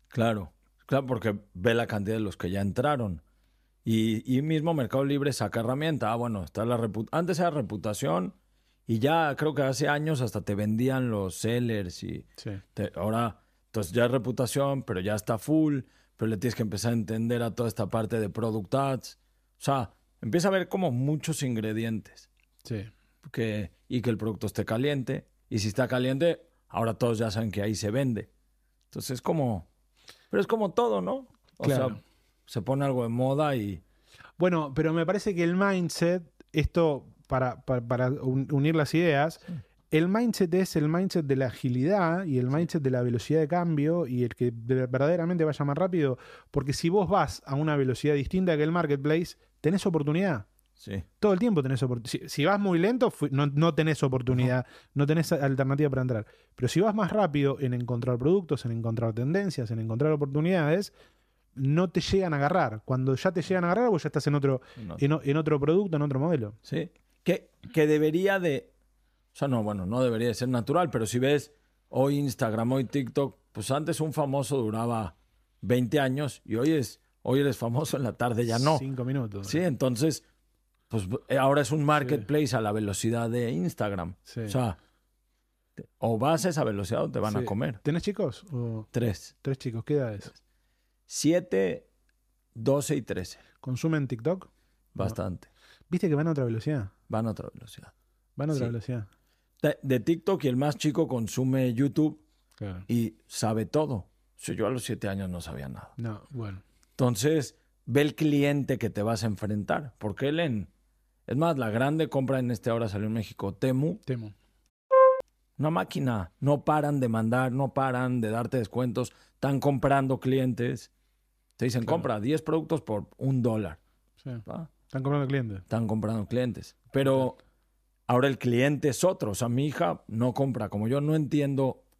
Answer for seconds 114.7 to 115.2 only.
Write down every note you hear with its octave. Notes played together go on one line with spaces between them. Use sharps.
C5